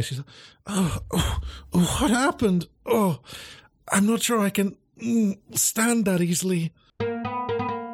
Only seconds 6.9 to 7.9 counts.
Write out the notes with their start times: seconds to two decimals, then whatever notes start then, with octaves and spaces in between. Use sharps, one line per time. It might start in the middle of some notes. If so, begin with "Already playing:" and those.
7.00 A#3
7.25 B3
7.49 A#3
7.59 B3
7.68 A#3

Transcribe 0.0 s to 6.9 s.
She's like, oh, oh, oh, what happened? Oh, I'm not sure I can mm, stand that easily.